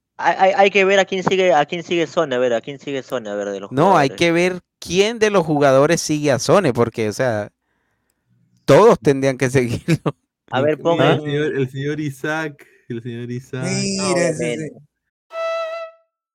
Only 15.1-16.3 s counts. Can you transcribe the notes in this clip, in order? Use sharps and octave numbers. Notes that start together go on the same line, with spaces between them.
E5